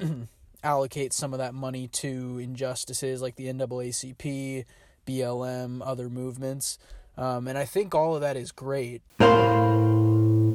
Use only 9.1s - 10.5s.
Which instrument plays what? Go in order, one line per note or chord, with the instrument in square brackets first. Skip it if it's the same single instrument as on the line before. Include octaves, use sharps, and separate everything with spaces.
[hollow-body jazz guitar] A2 A#4 C5 F5 B5 C6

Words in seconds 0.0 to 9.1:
allocate some of that money to injustices like the NAACP, BLM, other movements. Um, and I think all of that is great.